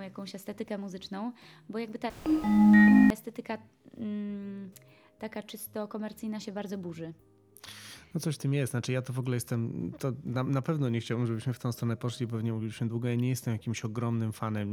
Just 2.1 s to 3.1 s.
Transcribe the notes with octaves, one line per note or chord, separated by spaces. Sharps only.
D#4
G#3
A#6
C4